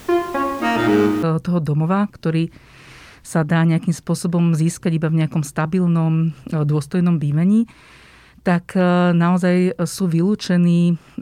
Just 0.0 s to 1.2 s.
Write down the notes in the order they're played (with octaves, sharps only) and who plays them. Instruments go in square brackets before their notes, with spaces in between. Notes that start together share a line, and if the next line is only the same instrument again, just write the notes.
[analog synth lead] F4
C#4
[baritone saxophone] A#3 [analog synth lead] D#4
[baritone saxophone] A#2
G#2